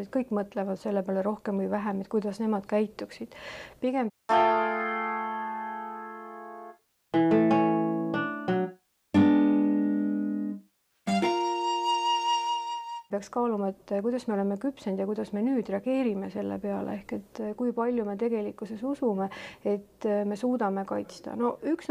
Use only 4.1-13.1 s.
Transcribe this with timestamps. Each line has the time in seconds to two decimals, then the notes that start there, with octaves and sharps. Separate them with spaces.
4.29 A3 F4 G#4 G5
7.14 E3
7.31 A3
7.51 C#4
8.14 D4
8.48 F#3
9.14 G#3 B3 D4
11.07 G2 F5
11.22 F4 A#4 F5 A#5